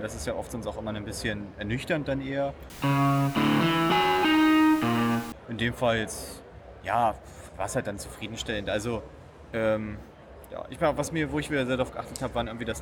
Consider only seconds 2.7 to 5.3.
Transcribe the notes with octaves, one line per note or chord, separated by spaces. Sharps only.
C#3
A2 D3
E3
F#4 G#5
D#4
A#2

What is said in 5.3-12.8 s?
In dem Fall jetzt, ja, war es halt dann zufriedenstellend. Also, ähm, ja, ich meine, was mir, wo ich wieder sehr darauf geachtet habe, waren irgendwie, dass